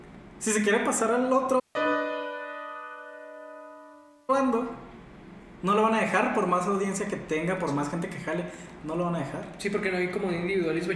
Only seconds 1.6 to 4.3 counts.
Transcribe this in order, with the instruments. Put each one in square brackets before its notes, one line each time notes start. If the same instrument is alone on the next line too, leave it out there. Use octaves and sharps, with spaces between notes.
[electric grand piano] D4 B4 D5 D#5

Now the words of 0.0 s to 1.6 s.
Si se quiere pasar al otro